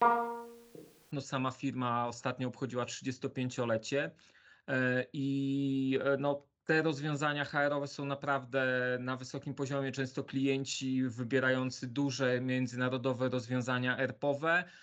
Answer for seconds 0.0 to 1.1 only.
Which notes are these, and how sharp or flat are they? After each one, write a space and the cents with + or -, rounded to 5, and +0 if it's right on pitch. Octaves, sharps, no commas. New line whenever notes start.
A#3 +10